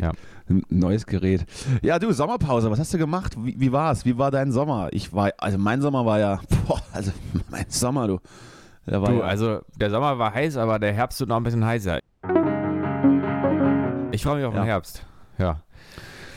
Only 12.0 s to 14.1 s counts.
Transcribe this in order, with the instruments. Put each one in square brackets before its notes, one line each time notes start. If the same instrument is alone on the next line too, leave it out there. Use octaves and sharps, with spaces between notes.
[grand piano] F#2
[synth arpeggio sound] F#4
E4
[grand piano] C#3 G#3 [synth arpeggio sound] D#4
[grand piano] F#2
C#3 G#3
[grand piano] F#2 [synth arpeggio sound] C#4
[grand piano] C#3 G#3
[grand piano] F#2 [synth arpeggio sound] C#4
[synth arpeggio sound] D#4
[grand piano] C#3 G#3 [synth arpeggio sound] C#4
[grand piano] B2